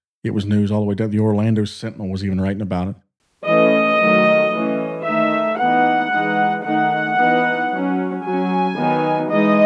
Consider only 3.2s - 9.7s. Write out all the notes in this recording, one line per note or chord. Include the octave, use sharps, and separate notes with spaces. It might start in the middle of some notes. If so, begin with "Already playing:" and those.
E3 A3 C#4 D#5
D#3 F#3 A3
E3 A3 C#4
D#3 A3 D#4 E5
E3 B3 D#4 F#5
E3 G#3 D#4
D#3 A3 D#4 F#5
E3 B3 D#4
F#3 C#4
F#3 C#4 G#5
D#3 F#3 B3 D#4
E3 G#3 D#4 D#5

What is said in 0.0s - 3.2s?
it was news all the way down. The Orlando Sentinel was even writing about it